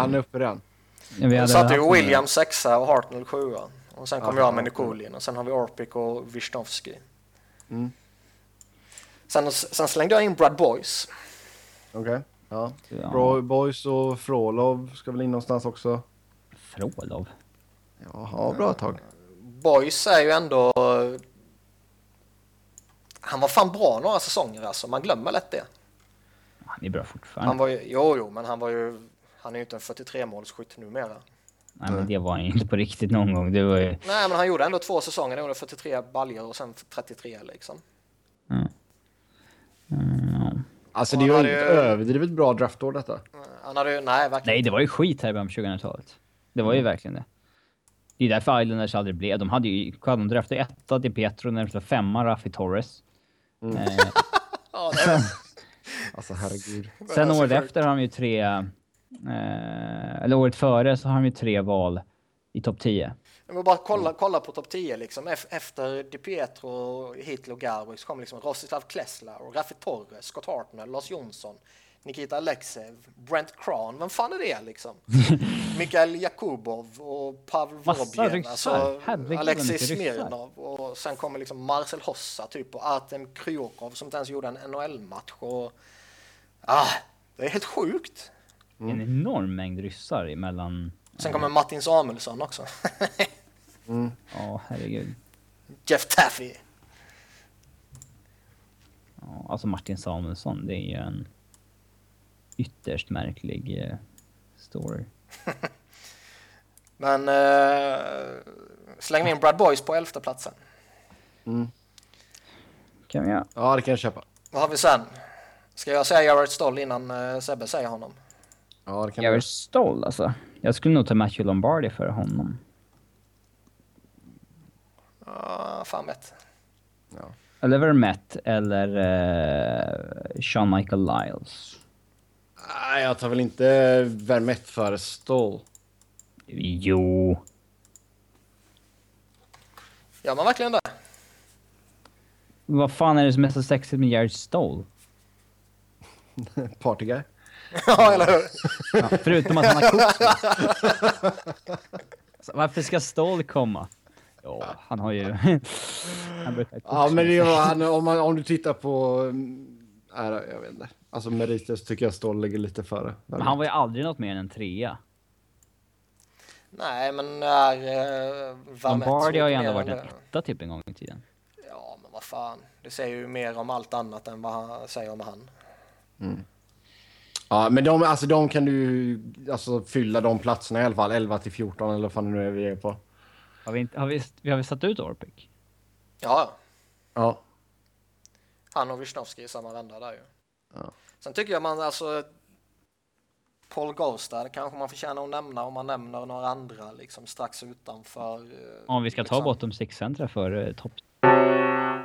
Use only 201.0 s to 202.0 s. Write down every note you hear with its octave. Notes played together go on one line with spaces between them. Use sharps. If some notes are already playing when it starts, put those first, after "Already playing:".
C3 F#4 C#5 A5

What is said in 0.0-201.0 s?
han uppe redan? Ja, vi satte ju William sexa och Hartnell sjua. Och sen kom Ja, jag med. Nikulin och sen har vi Orpik och Wisnowski. Mm. Sen, sen slängde jag in Brad Boys. Okej. Ja. Ja, Bro, Boys och Frolov ska väl in någonstans också. Frolov. Ja, bra tag. Boys är ju ändå... Han var fan bra några säsonger alltså, man glömmer lätt det. Han är bra fortfarande. Han var ju, jo, jo, men han var ju... Han är ju inte en 43-målsskytt numera. Nej, men det var han ju inte på riktigt någon gång. Det var ju... Nej, men han gjorde ändå två säsonger. Han gjorde 43 baljor och sen 33 liksom. Mm. Mm, ja. Alltså det är ju ett överdrivet bra draftår detta. Han hade ju... Nej, verkligen Nej, det var ju skit här i början på 2000-talet. Det var ju verkligen det. Det är därför Islanders aldrig blev... De hade ju... De draftade etta till Petro, de draftade femma Raffi Torres. Eh, Ja, det är, Alltså herregud. sen året sjukt. efter har de ju tre... Eh, eller året före så har de ju tre val i topp 10. Men bara kolla, kolla på topp 10 liksom. Ef- Efter Di Pietro, Hitler och Garbo så kom liksom Rostislav Kleslar, och Raffi Torres, Scott Hartnell, Lars Jonsson, Nikita Alexev, Brent Kran. Vem fan är det liksom? Mikael Jakubov och Pavel ryssar. Alltså, Alexej. Smirnov. Och sen kommer liksom Marcel Hossa typ och Artem Kryokov som inte ens gjorde en NHL-match. Och, ah, det är helt sjukt. En enorm mängd ryssar emellan... Sen kommer Martin Samuelsson också. Ja, herregud. Jeff Taffy. Ja, alltså Martin Samuelsson, det är ju en ytterst märklig eh, story. Men eh, släng in Brad Boys på elfte platsen. Kan vi göra. Ja, det kan jag köpa. Vad har vi sen? Ska jag säga Jared Stoll innan eh, Sebbe säger honom? Ja, det kan jag. Stoll alltså. Jag skulle nog ta Matthew Lombardi för honom. Uh, fan vet. Ja. Eller Vermette eller uh, Sean Michael Lyles. Nej, jag tar väl inte Vermette före Stoll. Jo. Gör man verkligen det? Vad fan är det som är så sexigt med Jared Stoll? Partyguy. ja, eller hur? Ja, förutom att han har kokt Varför ska Stoll komma? Ja, han har ju... han Ja, men det var, han, om, man, om du tittar på... mm, Nej, jag vet inte. Alltså meriter så tycker jag Stoll ligger lite före. Men han var ju aldrig något mer än en trea. Nej, men är uh, Lombardi har ju ändå varit en etta typ en gång i tiden. Ja, men vad fan. Det säger ju mer om allt annat än vad han säger om han. Ja, men de, alltså, de kan du alltså, fylla de platserna i alla fall. 11 till 14 eller vad fan det nu är vi är på. Har vi, inte, har vi, vi har vi satt ut Orpik? Ja, Ja. han och Wisnowski i samma vända där ju. Ja. Sen tycker jag man alltså... Paul Ghosta, det kanske man förtjänar att nämna om man nämner några andra liksom strax utanför. eh, Om vi ska ta liksom. bottom six centra för uh, top